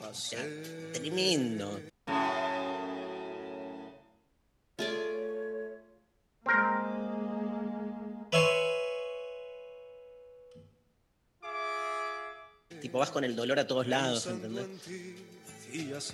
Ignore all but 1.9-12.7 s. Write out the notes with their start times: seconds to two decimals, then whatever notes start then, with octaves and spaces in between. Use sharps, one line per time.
2.07 F#2 A2 C#3
4.79 A3 F4 G#4 C#5 D5
6.46 G#3 A#3 C4 A#4
8.32 B4 C#5 E5 G#5 C6 C#6
11.43 F4 G#4 E5 D6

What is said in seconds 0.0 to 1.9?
O sea, tremendo.